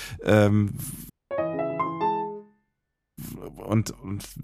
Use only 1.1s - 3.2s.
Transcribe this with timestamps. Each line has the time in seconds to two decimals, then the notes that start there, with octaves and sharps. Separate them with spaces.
1.31 C#5
1.38 E3 D#5
1.53 C#3
1.59 E5
1.70 E3
1.79 C6
1.86 E3
2.01 G#3 A5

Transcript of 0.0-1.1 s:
Ähm,